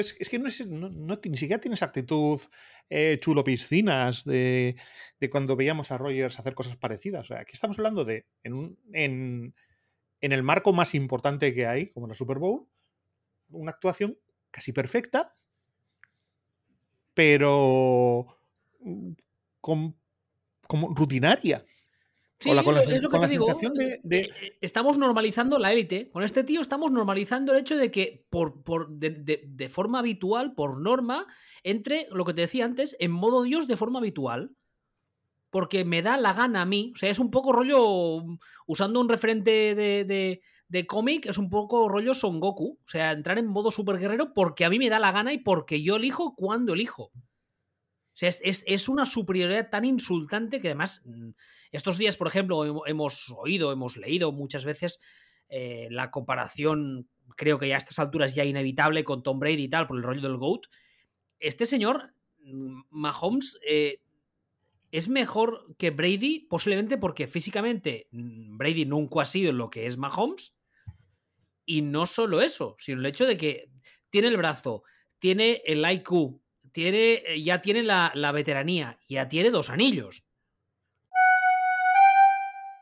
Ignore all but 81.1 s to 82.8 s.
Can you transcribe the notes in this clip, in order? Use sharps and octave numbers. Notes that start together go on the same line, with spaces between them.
F#5
G5